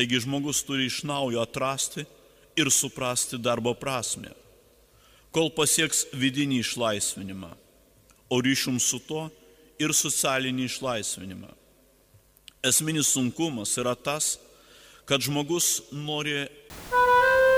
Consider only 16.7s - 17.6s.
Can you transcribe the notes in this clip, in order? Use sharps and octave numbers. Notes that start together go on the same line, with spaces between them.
B4
B4
C5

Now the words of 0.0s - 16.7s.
Taigi žmogus turi iš naujo atrasti ir suprasti darbo prasme, kol pasieks vidinį išlaisvinimą, o ryšum su to ir socialinį išlaisvinimą. Esminis sunkumas yra tas, kad žmogus nori